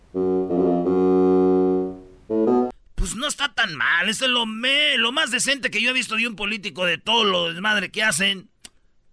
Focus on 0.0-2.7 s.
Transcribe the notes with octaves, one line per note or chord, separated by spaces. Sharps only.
F#2
F2
F#2
F2
F#2
A2
B2